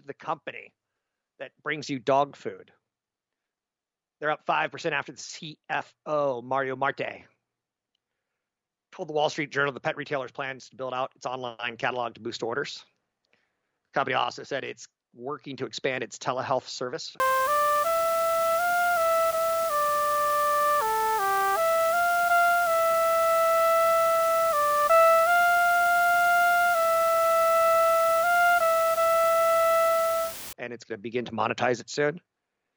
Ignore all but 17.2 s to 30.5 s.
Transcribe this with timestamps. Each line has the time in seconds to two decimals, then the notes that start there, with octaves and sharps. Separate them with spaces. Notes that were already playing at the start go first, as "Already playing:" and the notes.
Already playing: C5
17.48 D5
17.85 E5
18.60 F5
18.97 E5
19.33 E5
19.70 D5
20.82 A4
21.19 G4
21.57 E5
21.93 F5
22.30 F5
22.67 E5
24.53 D5
24.90 E5
25.27 F5
26.75 E5
28.24 F5
28.61 E5
28.97 E5